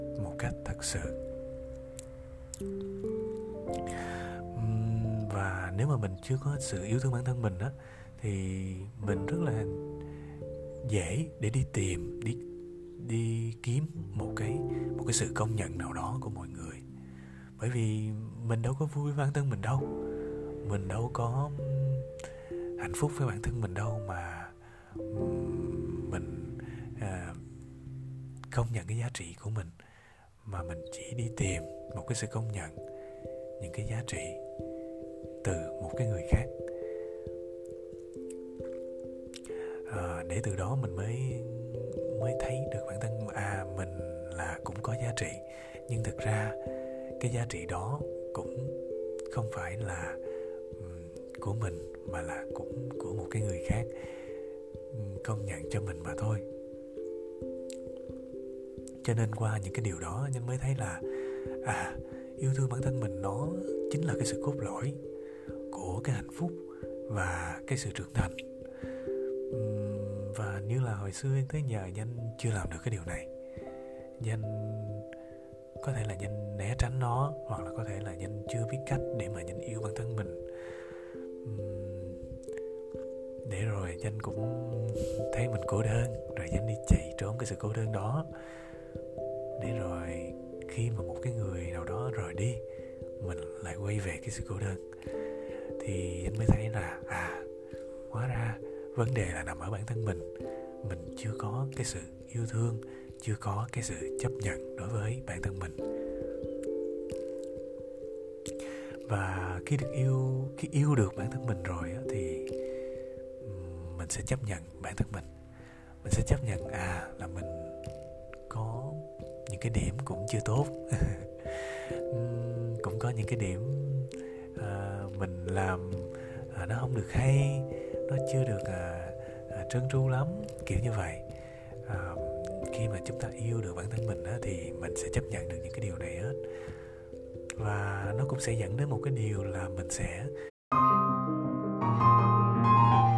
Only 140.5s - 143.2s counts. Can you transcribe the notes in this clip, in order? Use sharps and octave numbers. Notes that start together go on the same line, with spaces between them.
C3 C6 D#6
G3
C3
D#3
C3
G3
A#2 A#5 C#6
A#2 C6 D#6
G3 C6 D#6
G3
A#2
G#5 C6
A#2 A#5
G#5
A#2 G5